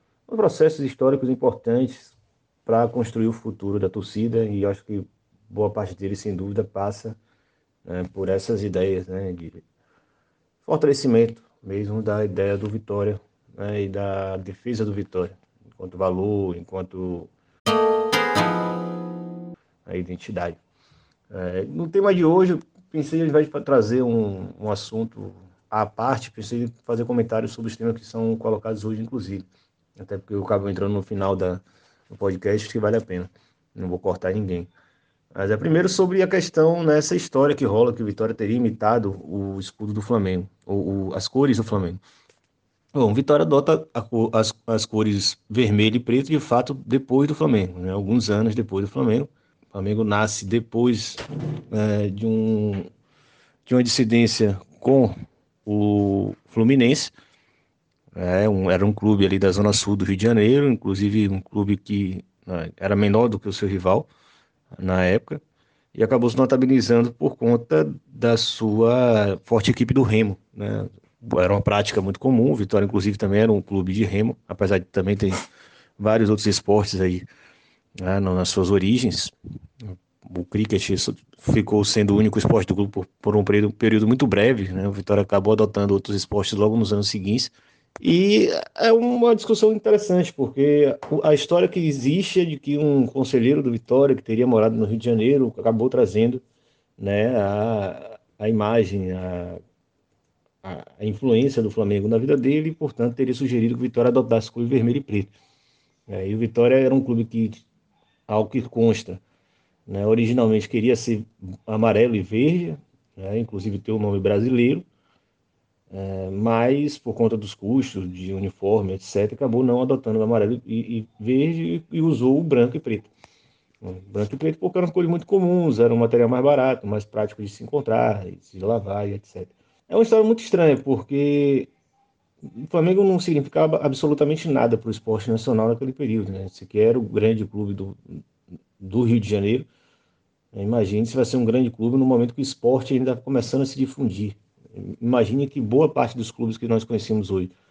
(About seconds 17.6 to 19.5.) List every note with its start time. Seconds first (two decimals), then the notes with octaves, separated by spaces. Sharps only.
17.66 A3 A#3 D#5
18.12 B3 G#4 A#4 C5
18.35 F3 B3 D#4 E4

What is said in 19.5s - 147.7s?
a identidade. É, no tema de hoje, pensei ao invés de trazer um, um assunto à parte, pensei em fazer comentários sobre os temas que são colocados hoje, inclusive. Até porque eu acabo entrando no final da, do podcast, que vale a pena. Não vou cortar ninguém. Mas é primeiro sobre a questão nessa história que rola, que o Vitória teria imitado o escudo do Flamengo, ou, as cores do Flamengo. Bom, Vitória adota a, as, as cores vermelho e preto, de fato, depois do Flamengo, né? alguns anos depois do Flamengo. Flamengo nasce depois é, de, um, de uma dissidência com o Fluminense. É, um, era um clube ali da zona sul do Rio de Janeiro, inclusive um clube que né, era menor do que o seu rival na época, e acabou se notabilizando por conta da sua forte equipe do Remo. Né? Era uma prática muito comum, o Vitória inclusive também era um clube de Remo, apesar de também ter vários outros esportes aí né, nas suas origens, o cricket ficou sendo o único esporte do grupo por, um período, período, muito breve, né? O Vitória acabou adotando outros esportes logo nos anos seguintes. E é uma discussão interessante, porque a história que existe é de que um conselheiro do Vitória, que teria morado no Rio de Janeiro, acabou trazendo né, a, a imagem, a, a, influência do Flamengo na vida dele, e, portanto, teria sugerido que o Vitória adotasse o clube vermelho e preto. É, e o Vitória era um clube que, ao que consta, né, originalmente queria ser amarelo e verde, né, inclusive ter o um nome brasileiro, é, mas por conta dos custos de uniforme, etc., acabou não adotando o amarelo e, e verde e, e, usou o branco e preto. Branco e preto porque eram cores muito comuns, era um material mais barato, mais prático de se encontrar, de se lavar e etc. É uma história muito estranha, porque o Flamengo não significava absolutamente nada para o esporte nacional naquele período. Né? Era o grande clube do, do Rio de Janeiro. Imagine se vai ser um grande clube no momento que o esporte ainda está começando a se difundir. Imagine que boa parte dos clubes que nós conhecemos hoje,